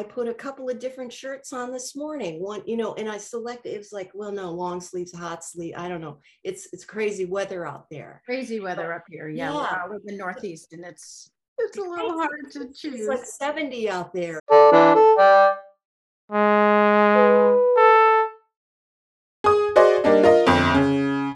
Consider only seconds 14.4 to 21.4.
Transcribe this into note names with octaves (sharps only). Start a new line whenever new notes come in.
A4 D5
E3 D4
A4
D5 G5
G#3
B4
A4
G#4 D#6
F#4 G#4 C5 D5 D#5
G3 A#3 D4 D#4
F4 A#4 D#5
G1 F2
C#3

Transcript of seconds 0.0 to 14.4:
put a couple of different shirts on this morning. One, you know, and I selected. It was like, well, no, long sleeves, hot sleeve. I don't know. It's it's crazy weather out there. Crazy weather up here. Yeah, Yeah. we're out in the Northeast, and it's it's a little hard to It's choose. like 70 out there